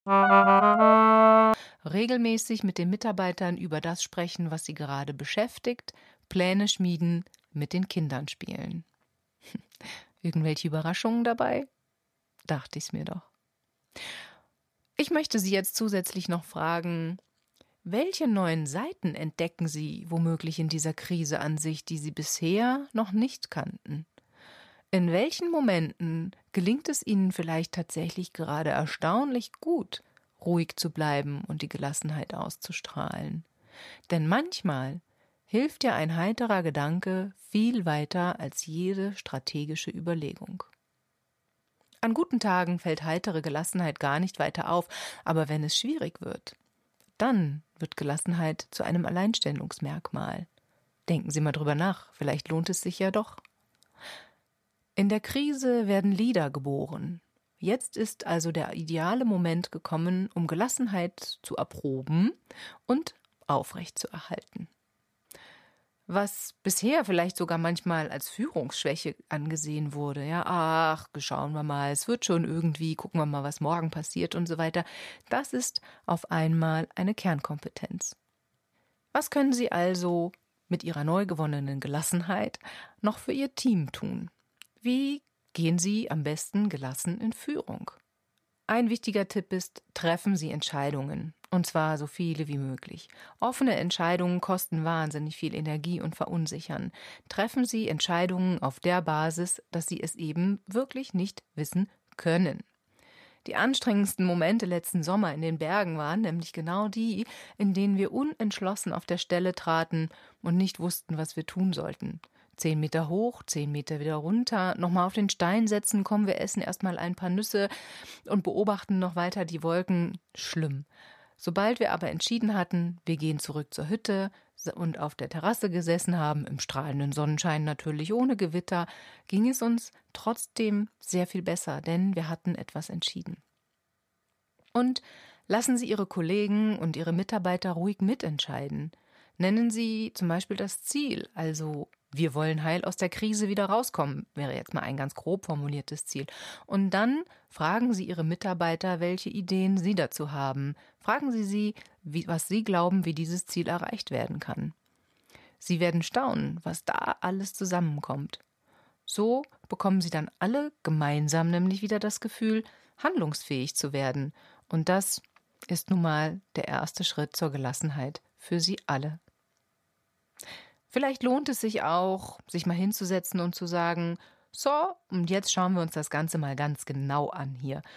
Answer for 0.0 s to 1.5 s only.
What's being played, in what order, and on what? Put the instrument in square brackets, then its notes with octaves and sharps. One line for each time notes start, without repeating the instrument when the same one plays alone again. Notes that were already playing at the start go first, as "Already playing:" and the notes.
[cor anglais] G3
[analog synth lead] F#5
[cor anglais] G3 [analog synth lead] F5
[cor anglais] G3 [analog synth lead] F#5
[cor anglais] G#3 [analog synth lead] F5
[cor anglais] A3 [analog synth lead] D#5
[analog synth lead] E5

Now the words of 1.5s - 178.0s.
regelmäßig mit den Mitarbeitern über das sprechen, was sie gerade beschäftigt, Pläne schmieden, mit den Kindern spielen. Irgendwelche Überraschungen dabei? Dachte ich's mir doch. Ich möchte Sie jetzt zusätzlich noch fragen, welche neuen Seiten entdecken Sie womöglich in dieser Krise an sich, die Sie bisher noch nicht kannten? In welchen Momenten gelingt es Ihnen vielleicht tatsächlich gerade erstaunlich gut, ruhig zu bleiben und die Gelassenheit auszustrahlen? Denn manchmal hilft ja ein heiterer Gedanke viel weiter als jede strategische Überlegung. An guten Tagen fällt heitere Gelassenheit gar nicht weiter auf, aber wenn es schwierig wird, dann wird Gelassenheit zu einem Alleinstellungsmerkmal. Denken Sie mal drüber nach, vielleicht lohnt es sich ja doch. In der Krise werden Lieder geboren. Jetzt ist also der ideale Moment gekommen, um Gelassenheit zu erproben und aufrechtzuerhalten was bisher vielleicht sogar manchmal als Führungsschwäche angesehen wurde. Ja, ach, schauen wir mal, es wird schon irgendwie, gucken wir mal, was morgen passiert und so weiter. Das ist auf einmal eine Kernkompetenz. Was können Sie also mit Ihrer neu gewonnenen Gelassenheit noch für Ihr Team tun? Wie gehen Sie am besten gelassen in Führung? Ein wichtiger Tipp ist, treffen Sie Entscheidungen. Und zwar so viele wie möglich. Offene Entscheidungen kosten wahnsinnig viel Energie und verunsichern. Treffen Sie Entscheidungen auf der Basis, dass Sie es eben wirklich nicht wissen können. Die anstrengendsten Momente letzten Sommer in den Bergen waren nämlich genau die, in denen wir unentschlossen auf der Stelle traten und nicht wussten, was wir tun sollten. Zehn Meter hoch, zehn Meter wieder runter, nochmal auf den Stein setzen, kommen wir essen erstmal ein paar Nüsse und beobachten noch weiter die Wolken. Schlimm. Sobald wir aber entschieden hatten, wir gehen zurück zur Hütte und auf der Terrasse gesessen haben, im strahlenden Sonnenschein natürlich ohne Gewitter, ging es uns trotzdem sehr viel besser, denn wir hatten etwas entschieden. Und lassen Sie Ihre Kollegen und Ihre Mitarbeiter ruhig mitentscheiden. Nennen Sie zum Beispiel das Ziel, also wir wollen heil aus der Krise wieder rauskommen, wäre jetzt mal ein ganz grob formuliertes Ziel. Und dann fragen Sie Ihre Mitarbeiter, welche Ideen Sie dazu haben. Fragen Sie sie, wie, was Sie glauben, wie dieses Ziel erreicht werden kann. Sie werden staunen, was da alles zusammenkommt. So bekommen Sie dann alle gemeinsam nämlich wieder das Gefühl, handlungsfähig zu werden. Und das ist nun mal der erste Schritt zur Gelassenheit für Sie alle. Vielleicht lohnt es sich auch, sich mal hinzusetzen und zu sagen, so, und jetzt schauen wir uns das Ganze mal ganz genau an hier.